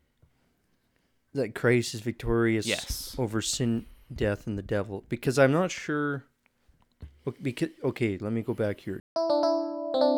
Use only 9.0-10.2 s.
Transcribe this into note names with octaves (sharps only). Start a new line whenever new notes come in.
E4
D4
E4
C4
D4